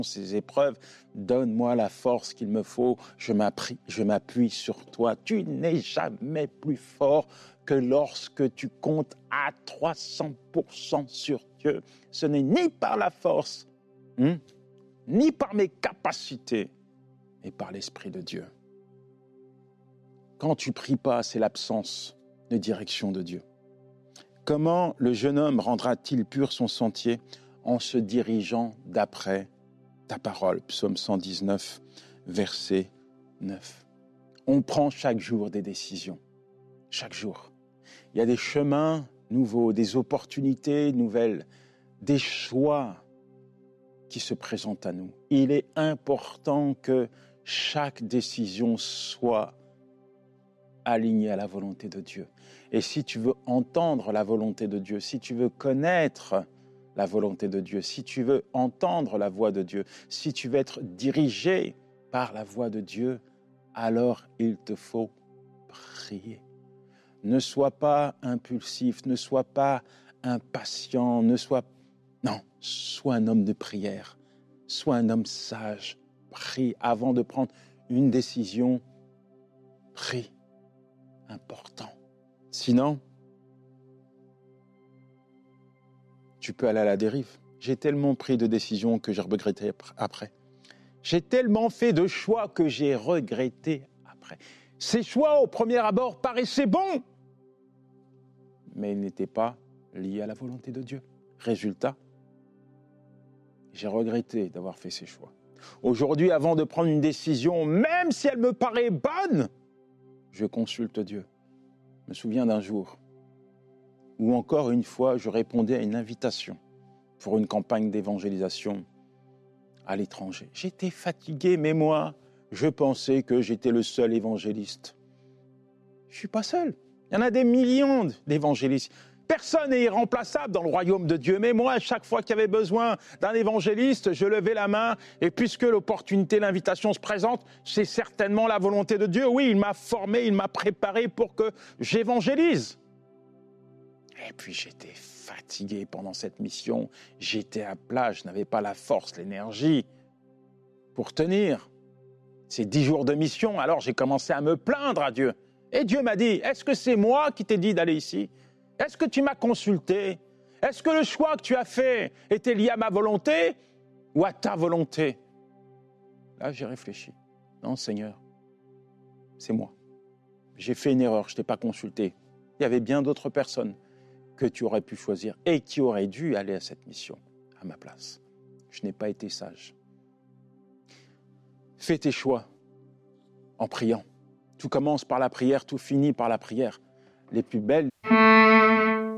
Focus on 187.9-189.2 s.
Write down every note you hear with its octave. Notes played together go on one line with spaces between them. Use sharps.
A3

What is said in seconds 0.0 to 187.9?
ces épreuves. Donne-moi la force qu'il me faut. Je m'appuie sur toi. Tu n'es jamais plus fort que lorsque tu comptes à 300% sur Dieu. Ce n'est ni par la force, hmm, ni par mes capacités, mais par l'Esprit de Dieu. Quand tu pries pas, c'est l'absence de direction de Dieu. Comment le jeune homme rendra-t-il pur son sentier en se dirigeant d'après ta parole? Psaume 119, verset 9. On prend chaque jour des décisions. Chaque jour. Il y a des chemins nouveaux, des opportunités nouvelles, des choix qui se présentent à nous. Il est important que chaque décision soit aligné à la volonté de Dieu. Et si tu veux entendre la volonté de Dieu, si tu veux connaître la volonté de Dieu, si tu veux entendre la voix de Dieu, si tu veux être dirigé par la voix de Dieu, alors il te faut prier. Ne sois pas impulsif, ne sois pas impatient, ne sois... Non, sois un homme de prière, sois un homme sage. Prie avant de prendre une décision. Prie important. Sinon, tu peux aller à la dérive. J'ai tellement pris de décisions que j'ai regretté après. J'ai tellement fait de choix que j'ai regretté après. Ces choix, au premier abord, paraissaient bons, mais ils n'étaient pas liés à la volonté de Dieu. Résultat, j'ai regretté d'avoir fait ces choix. Aujourd'hui, avant de prendre une décision, même si elle me paraît bonne, je consulte Dieu. Je me souviens d'un jour où encore une fois je répondais à une invitation pour une campagne d'évangélisation à l'étranger. J'étais fatigué, mais moi, je pensais que j'étais le seul évangéliste. Je suis pas seul. Il y en a des millions d'évangélistes. Personne n'est irremplaçable dans le royaume de Dieu. Mais moi, chaque fois qu'il y avait besoin d'un évangéliste, je levais la main. Et puisque l'opportunité, l'invitation se présente, c'est certainement la volonté de Dieu. Oui, il m'a formé, il m'a préparé pour que j'évangélise. Et puis j'étais fatigué pendant cette mission. J'étais à plat, je n'avais pas la force, l'énergie pour tenir ces dix jours de mission. Alors j'ai commencé à me plaindre à Dieu. Et Dieu m'a dit, est-ce que c'est moi qui t'ai dit d'aller ici? Est-ce que tu m'as consulté? Est-ce que le choix que tu as fait était lié à ma volonté ou à ta volonté? Là, j'ai réfléchi. Non, Seigneur, c'est moi. J'ai fait une erreur, je ne t'ai pas consulté. Il y avait bien d'autres personnes que tu aurais pu choisir et qui auraient dû aller à cette mission à ma place. Je n'ai pas été sage. Fais tes choix en priant. Tout commence par la prière, tout finit par la prière. Les plus belles